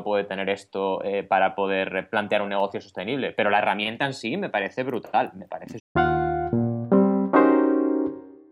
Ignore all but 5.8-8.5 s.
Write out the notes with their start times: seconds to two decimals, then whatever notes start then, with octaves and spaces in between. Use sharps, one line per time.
5.95 D#2 F4 F5 F#5
6.53 A#2
6.92 G3 C4
7.33 C#4 D#4 F#4 G4 A#4 C5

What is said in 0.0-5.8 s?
puede tener esto eh, para poder plantear un negocio sostenible, pero la herramienta en sí me parece brutal, me parece